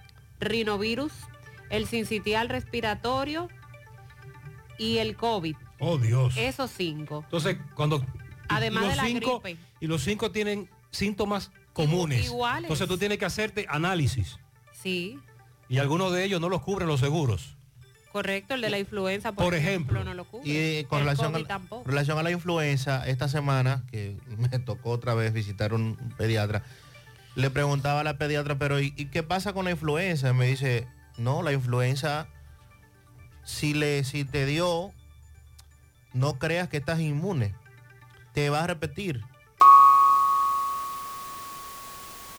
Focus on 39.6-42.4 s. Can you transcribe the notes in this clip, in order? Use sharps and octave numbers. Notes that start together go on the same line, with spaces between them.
C#6 D#6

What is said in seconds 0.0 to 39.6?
rinovirus, el sincitial respiratorio y el COVID. Oh Dios. Esos cinco. Entonces, cuando... Además los de la cinco, gripe. Y los cinco tienen síntomas comunes. Iguales. Entonces tú tienes que hacerte análisis. Sí, Y algunos de ellos no los cubren los seguros. correcto. El de la influenza, por, Por ejemplo, ejemplo. no lo cubre. Y eh, con El relación a, tampoco. relación a la influenza, esta semana que me tocó otra vez visitar un, un pediatra, le preguntaba a la pediatra, pero ¿y, y qué pasa con la influenza? Me dice, no, la influenza, si, le, si te dio, no creas que estás inmune, te va a repetir.